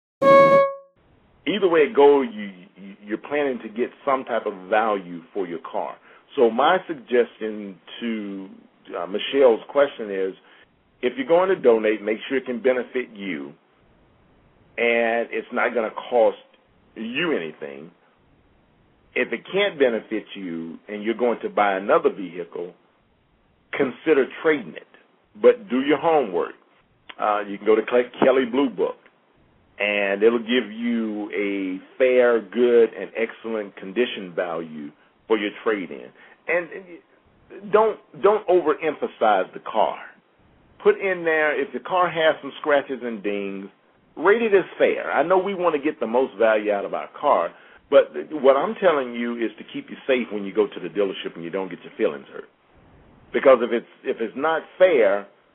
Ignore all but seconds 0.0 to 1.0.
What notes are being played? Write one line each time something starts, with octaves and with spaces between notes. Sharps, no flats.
C#5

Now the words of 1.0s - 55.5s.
Either way it goes, you, you're planning to get some type of value for your car. So my suggestion to uh, Michelle's question is, if you're going to donate, make sure it can benefit you, and it's not going to cost you anything if it can't benefit you and you're going to buy another vehicle, consider trading it. But do your homework. Uh, you can go to Kelley Blue Book, and it'll give you a fair, good, and excellent condition value for your trade-in. And don't don't overemphasize the car. Put in there if the car has some scratches and dings, rate it as fair. I know we want to get the most value out of our car, but what I'm telling you is to keep you safe when you go to the dealership and you don't get your feelings hurt. Because if it's if it's not fair,